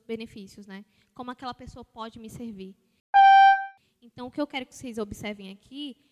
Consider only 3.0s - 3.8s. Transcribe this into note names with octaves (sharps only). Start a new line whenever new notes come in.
G5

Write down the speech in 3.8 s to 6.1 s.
Então, o que eu quero que vocês observem aqui